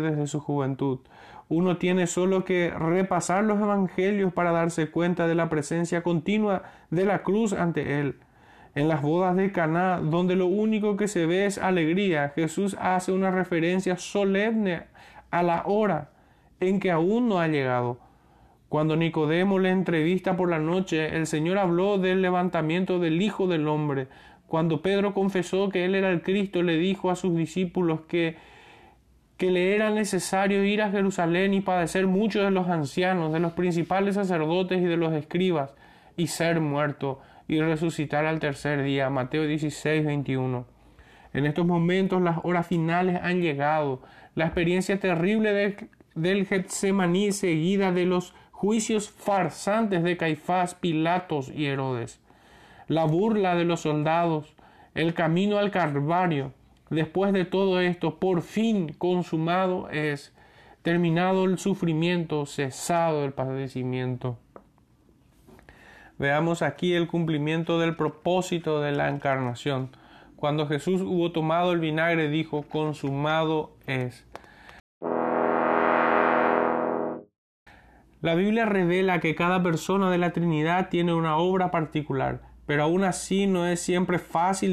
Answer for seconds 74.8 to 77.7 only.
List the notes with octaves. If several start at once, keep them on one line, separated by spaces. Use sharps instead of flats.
E2 G#2 B2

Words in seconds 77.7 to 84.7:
La Biblia revela que cada persona de la Trinidad tiene una obra particular, pero aún así no es siempre fácil